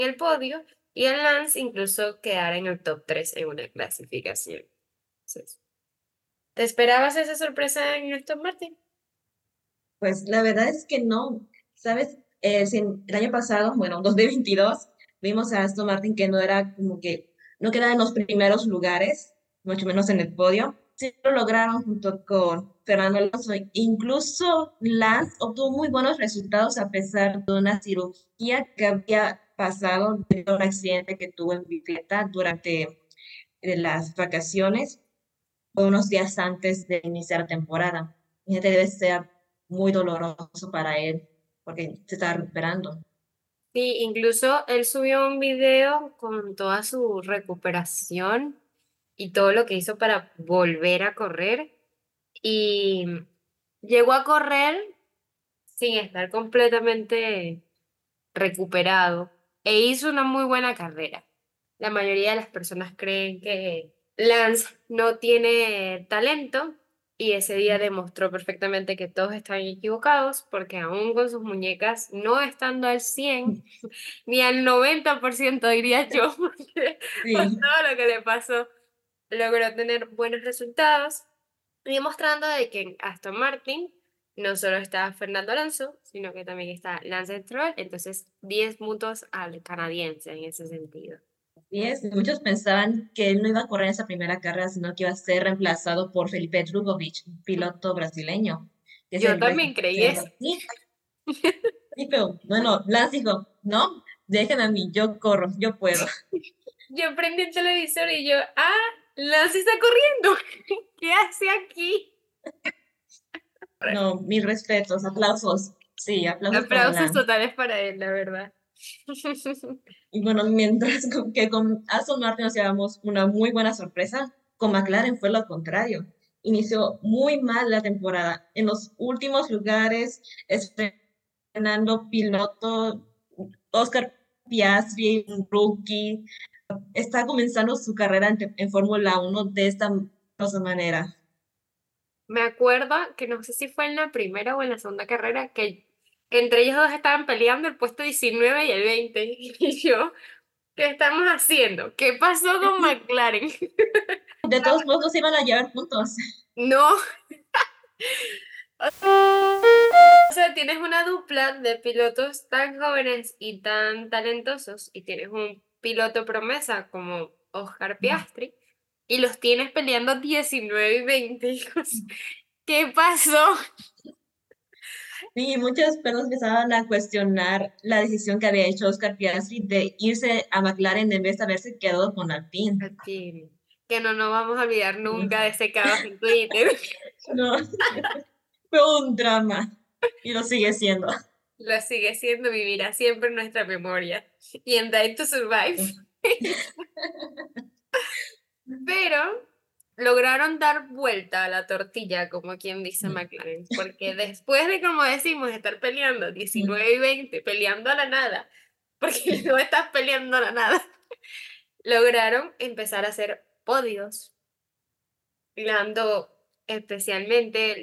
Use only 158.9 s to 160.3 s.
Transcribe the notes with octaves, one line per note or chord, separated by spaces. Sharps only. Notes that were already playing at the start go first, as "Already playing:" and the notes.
G4
A#4
F5